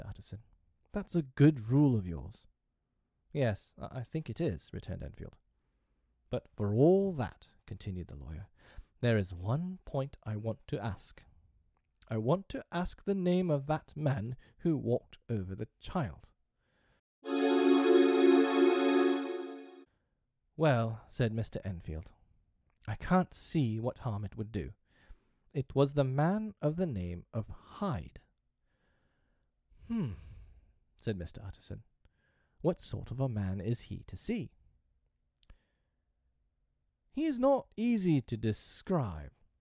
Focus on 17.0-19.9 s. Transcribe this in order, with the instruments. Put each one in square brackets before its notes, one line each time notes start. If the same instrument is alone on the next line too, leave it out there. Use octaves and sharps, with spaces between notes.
[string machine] C#4 F4 F#4 A4 D#6 G#6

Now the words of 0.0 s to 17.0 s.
Utterson, that's a good rule of yours. Yes, I think it is, returned Enfield. But for all that, continued the lawyer, there is one point I want to ask. I want to ask the name of that man who walked over the child.